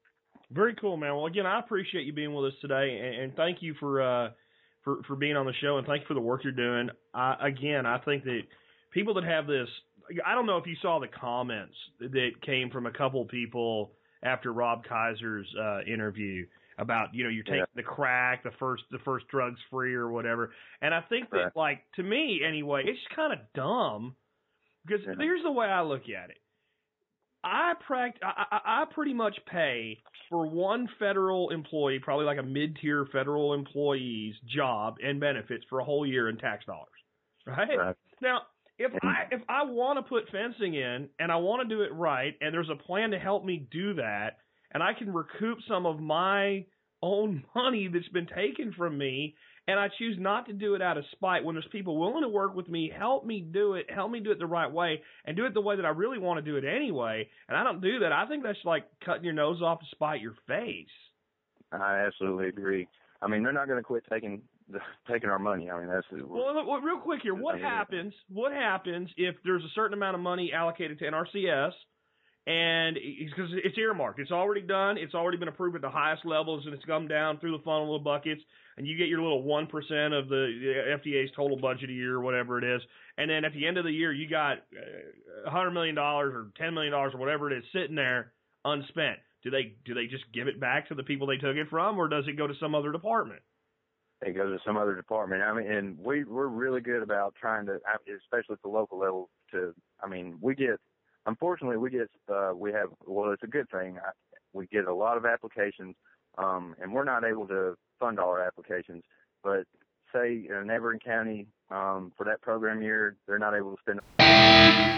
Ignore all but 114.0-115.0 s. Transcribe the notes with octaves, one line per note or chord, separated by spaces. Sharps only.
E4 G5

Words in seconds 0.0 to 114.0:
Very cool, man. Well, again, I appreciate you being with us today, and, and thank you for uh, for for being on the show, and thank you for the work you're doing. I, again, I think that people that have this, I don't know if you saw the comments that came from a couple people after Rob Kaiser's uh, interview about you know you're taking yeah. the crack, the first the first drugs free or whatever. And I think that right. like to me anyway, it's kind of dumb because yeah. here's the way I look at it. I pract I, I, pretty much pay for one federal employee, probably like a mid-tier federal employee's job and benefits for a whole year in tax dollars. Right? right. Now, if I if I want to put fencing in and I want to do it right and there's a plan to help me do that, and I can recoup some of my own money that's been taken from me and I choose not to do it out of spite when there's people willing to work with me, help me do it, help me do it the right way, and do it the way that I really want to do it anyway, and I don't do that, I think that's like cutting your nose off to spite your face. I absolutely agree. I mean, they're not going to quit taking taking our money. I mean, that's well. Real quick here, what happens? What happens if there's a certain amount of money allocated to NRCS? and because it's earmarked, it's already done, it's already been approved at the highest levels, and it's come down through the funnel of buckets, and you get your little one percent of the FDA's total budget a year, or whatever it is, and then at the end of the year, you got uh, a hundred million dollars or ten million dollars or whatever it is sitting there unspent. Do they do they just give it back to the people they took it from, or does it go to some other department? It goes to some other department. I mean, and we we're really good about trying to, especially at the local level. To, I mean, we get unfortunately, we get uh, we have well, it's a good thing. I, We get a lot of applications, um, and we're not able to fund all our applications. But say in a neighboring county um, for that program year, they're not able to spend